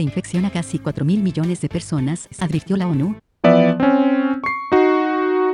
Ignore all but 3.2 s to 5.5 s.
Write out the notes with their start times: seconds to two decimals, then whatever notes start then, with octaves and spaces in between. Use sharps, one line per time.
3.44 E3 F3 B3 D5 E5
3.80 C4 C#4
4.44 C#6 C7
4.72 D#4 F#4